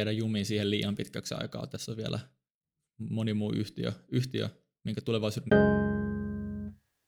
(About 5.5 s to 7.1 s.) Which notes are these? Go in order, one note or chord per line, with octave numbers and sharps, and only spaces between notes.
C#2 F#2 G#3 G6